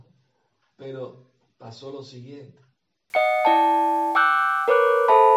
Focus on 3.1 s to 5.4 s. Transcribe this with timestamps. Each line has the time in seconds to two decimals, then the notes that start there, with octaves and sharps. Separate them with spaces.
3.14 D#5 F#5 C#7
3.45 E4 D5 G5 A5
4.15 G5 D6 E6 F#6 G6
4.68 A#4 B4 C#5 D6 F#6
5.08 A4 C5 E5 A5 B5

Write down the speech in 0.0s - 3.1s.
Pero pasó lo siguiente.